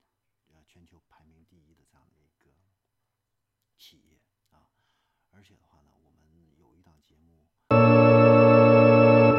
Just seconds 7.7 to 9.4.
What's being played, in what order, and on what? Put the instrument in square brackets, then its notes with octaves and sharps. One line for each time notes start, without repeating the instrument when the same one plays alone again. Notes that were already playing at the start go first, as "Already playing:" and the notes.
[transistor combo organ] A#2 D4 A4 C#5 E6